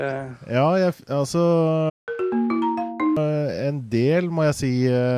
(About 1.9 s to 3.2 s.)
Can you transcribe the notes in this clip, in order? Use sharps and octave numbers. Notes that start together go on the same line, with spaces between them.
A#4
F#4
A#3
E4
A#5
F5
D#4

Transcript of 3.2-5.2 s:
En del må jeg si